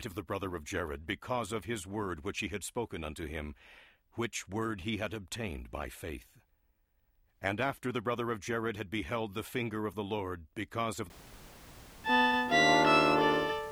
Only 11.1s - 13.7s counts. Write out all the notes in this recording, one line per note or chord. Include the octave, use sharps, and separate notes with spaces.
B3 A5
D#2 D4 F4 F5 B6
E5 E6
A4 D5